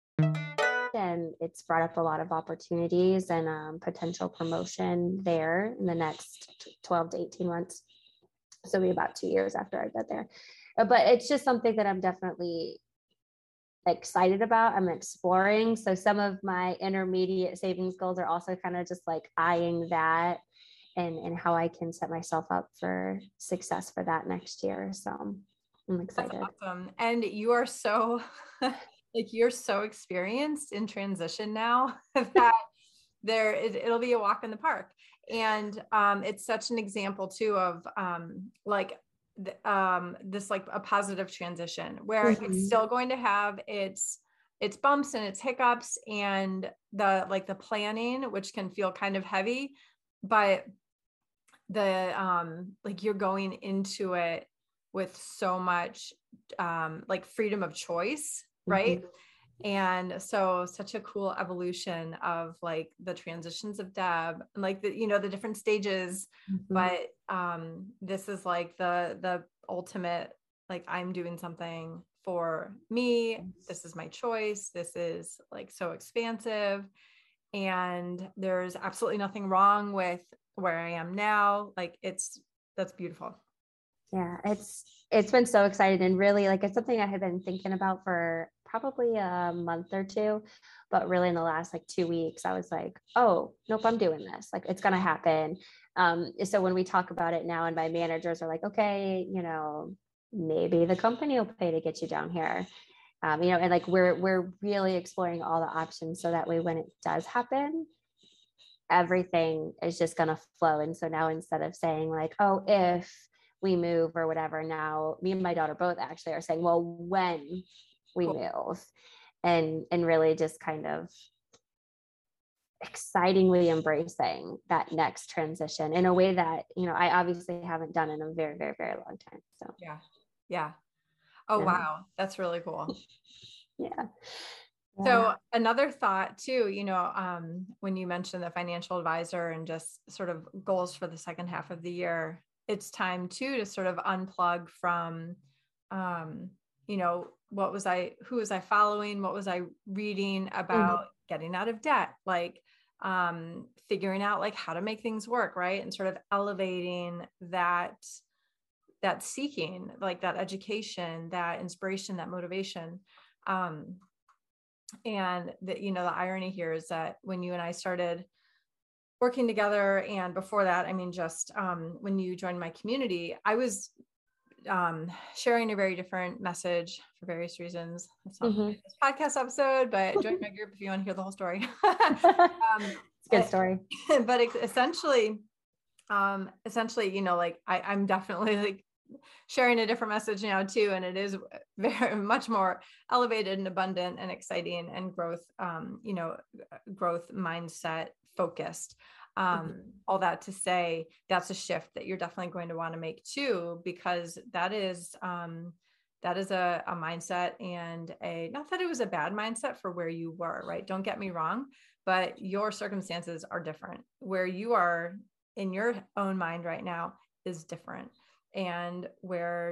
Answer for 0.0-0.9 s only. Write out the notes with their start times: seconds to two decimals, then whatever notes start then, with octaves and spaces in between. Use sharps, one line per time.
0.19 D#3 E5
0.35 D4
0.58 B3 A4 B4 D5 D#5